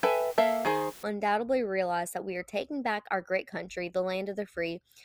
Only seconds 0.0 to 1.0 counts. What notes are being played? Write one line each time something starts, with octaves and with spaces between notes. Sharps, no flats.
A4 B4 E5 G5 G#5
A#3 A4 E5 F5
D#3 G#4 C5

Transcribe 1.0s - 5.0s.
undoubtedly realize that we are taking back our great country, the land of the free,